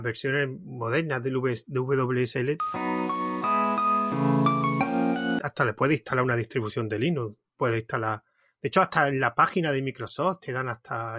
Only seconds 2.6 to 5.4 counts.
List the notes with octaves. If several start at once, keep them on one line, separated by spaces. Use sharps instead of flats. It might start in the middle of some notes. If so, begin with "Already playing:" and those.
Already playing: D#6
F#3 B3 D#4
C#6
G#3 B3 E4 D#6
D#6
C#3 E3 A3
D6
C#6
F3 A#3 C#4 G5
F#5